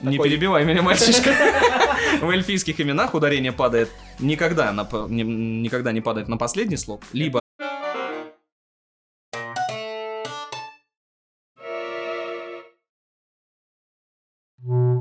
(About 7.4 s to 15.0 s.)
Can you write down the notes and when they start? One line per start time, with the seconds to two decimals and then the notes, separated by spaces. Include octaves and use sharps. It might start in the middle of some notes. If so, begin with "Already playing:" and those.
7.60 C#4 D4
7.81 F#3 D4 D5
7.94 F#3 G3 A#3 C4
8.08 A#2 D#3
9.33 A#2
9.56 F#5
9.69 A3
10.25 D4
10.52 A5
11.61 F4 A#4 C#5 D5 E5
14.61 B2